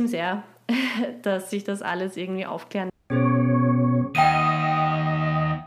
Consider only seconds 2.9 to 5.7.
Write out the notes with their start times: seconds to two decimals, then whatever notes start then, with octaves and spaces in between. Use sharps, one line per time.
3.10 B2 C#4 G#4 C5 C#5
4.15 D#2 D#5 E5 F#5 G5 D#6 D#7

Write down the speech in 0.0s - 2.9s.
ihm sehr, dass sich das alles irgendwie aufklären